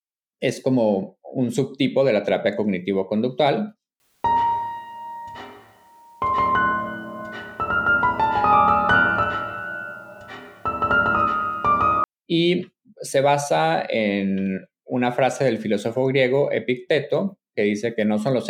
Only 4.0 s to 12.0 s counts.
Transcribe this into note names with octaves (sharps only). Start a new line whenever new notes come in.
A#5
C6
C6
F#6
E6
F6
F6
B5
A5
G#5
D#6
D6
E6
F#6
F6
E6
E6
E6
F6
E6
D#6
D6
D#6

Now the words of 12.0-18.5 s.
y se basa en una frase del filósofo griego Epicteto que dice que no son los